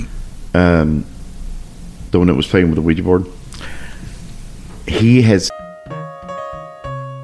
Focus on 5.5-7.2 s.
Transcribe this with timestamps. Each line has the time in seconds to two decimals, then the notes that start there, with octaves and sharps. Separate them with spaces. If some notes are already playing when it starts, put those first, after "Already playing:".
Already playing: D#5 F5
5.59 F3
5.86 C#3
5.90 D#3 C#5
6.22 F3
6.29 C#5
6.38 D#5
6.53 D#3
6.84 C3 C#5